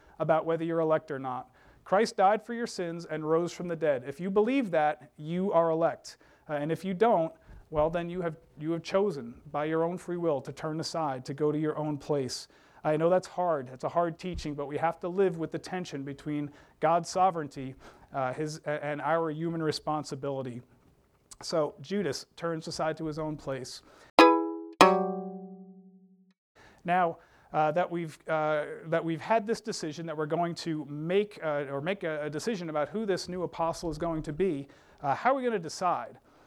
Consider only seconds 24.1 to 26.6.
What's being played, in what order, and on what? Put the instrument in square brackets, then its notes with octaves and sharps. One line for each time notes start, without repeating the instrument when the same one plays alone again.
[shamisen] E4 G#4 B4
F#3 G3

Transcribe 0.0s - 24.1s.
about whether you're elect or not. Christ died for your sins and rose from the dead. If you believe that, you are elect. Uh, and if you don't, well, then you have, you have chosen by your own free will to turn aside, to go to your own place. I know that's hard. It's a hard teaching, but we have to live with the tension between God's sovereignty uh, his, and our human responsibility. So Judas turns aside to his own place.